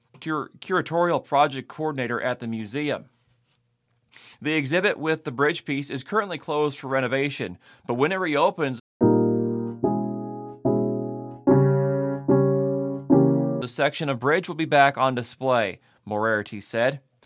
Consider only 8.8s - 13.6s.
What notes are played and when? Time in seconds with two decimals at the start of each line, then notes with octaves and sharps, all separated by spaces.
9.01 A#2 G3 A#3 D#4
9.83 B2 G#3 C#4 E4 G#4
10.65 B2 G#3 C#4 E4 G#4
11.47 C#3 G3 C#4
12.28 C#3 G3 C#4
13.10 C#3 E3 A#3 C#4 G4